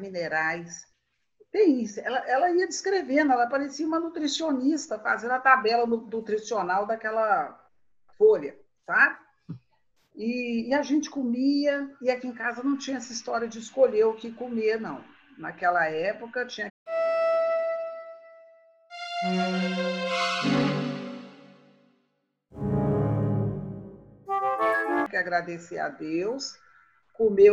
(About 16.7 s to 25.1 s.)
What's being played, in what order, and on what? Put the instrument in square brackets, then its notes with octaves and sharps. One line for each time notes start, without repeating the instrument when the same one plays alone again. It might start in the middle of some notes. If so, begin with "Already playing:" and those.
[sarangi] E5
[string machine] F5
F#3 F5
C5
F5 C6 C#6 D#6 E6 F#6
D3 G3 B3 C#4
[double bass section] A1 D2 A2 C#3 G3 G#3
[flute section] G4
G4 C5
E4 A4 C#6
G#6
D4 F4 G#5